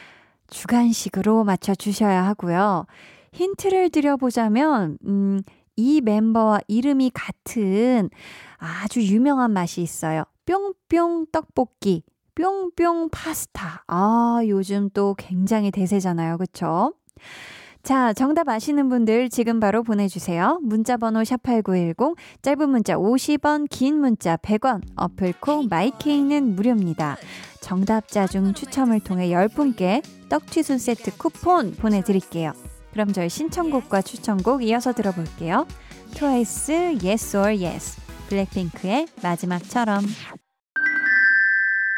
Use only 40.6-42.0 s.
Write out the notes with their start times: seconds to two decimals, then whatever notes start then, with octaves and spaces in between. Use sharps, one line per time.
40.76 G6
40.86 B6
40.96 G6
41.06 A6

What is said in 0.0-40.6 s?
주관식으로 맞춰주셔야 하고요. 힌트를 드려보자면, 음, 이 멤버와 이름이 같은 아주 유명한 맛이 있어요. 뿅뿅 떡볶이, 뿅뿅 파스타. 아, 요즘 또 굉장히 대세잖아요. 그쵸? 자, 정답 아시는 분들 지금 바로 보내주세요. 문자번호 샵8910, 짧은 문자 50원, 긴 문자 100원, 어플콩 마이케이는 무료입니다. 정답자 중 추첨을 통해 10분께 떡튀순 세트 쿠폰 보내드릴게요. 그럼 저희 신청곡과 추천곡 이어서 들어볼게요. 트와이스 Yes or Yes, 블랙핑크의 마지막처럼.